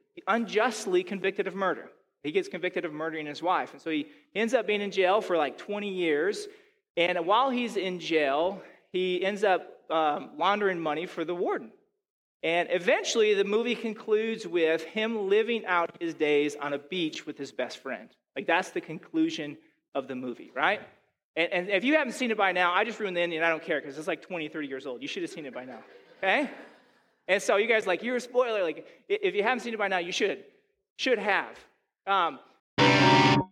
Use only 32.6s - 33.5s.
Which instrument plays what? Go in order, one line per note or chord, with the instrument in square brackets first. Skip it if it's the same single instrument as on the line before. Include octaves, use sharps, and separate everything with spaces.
[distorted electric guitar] D2 G3 [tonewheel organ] C3 C#4 D4 [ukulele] E4 A#4 B4
[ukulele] F#4 C#5 A#5